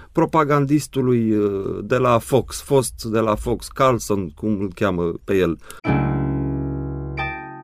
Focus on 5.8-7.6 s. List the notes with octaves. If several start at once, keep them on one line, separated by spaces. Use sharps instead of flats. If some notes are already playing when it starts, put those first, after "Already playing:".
C#2 F#3 A3 D4 E4 D7
G5 A5 D#6 A#6 D7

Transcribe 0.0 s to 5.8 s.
propagandistului uh, de la Fox, fost de la Fox, Carlson, cum îl cheamă pe el.